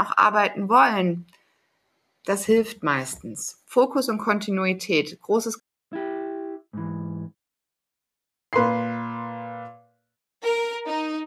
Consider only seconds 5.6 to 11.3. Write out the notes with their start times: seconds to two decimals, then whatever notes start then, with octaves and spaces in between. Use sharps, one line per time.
5.93 E4 G4
6.73 G#2 E3
8.53 A#2 B4 C6 C7
10.43 A#4
10.87 D#4